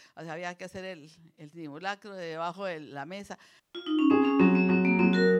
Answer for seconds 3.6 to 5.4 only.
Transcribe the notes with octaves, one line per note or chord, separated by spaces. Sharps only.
F4
D#4
C#4
C4 G#4
C#4
F#3 C4
C4
F#3 C4
A#3
F#3 C4
F#4 A#4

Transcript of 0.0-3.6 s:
había que hacer el, el simulacro de debajo de la mesa.